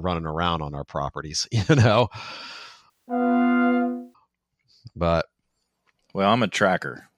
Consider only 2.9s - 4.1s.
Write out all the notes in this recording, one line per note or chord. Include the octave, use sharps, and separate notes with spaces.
B3 F4 F5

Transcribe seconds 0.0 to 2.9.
running around on our properties, you know?